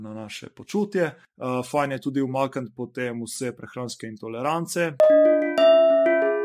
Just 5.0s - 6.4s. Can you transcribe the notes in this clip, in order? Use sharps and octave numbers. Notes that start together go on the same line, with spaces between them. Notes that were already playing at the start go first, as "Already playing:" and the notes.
Already playing: D#5
D4
F4
F4
C#4 E5
C#4
C#4
F4
G#4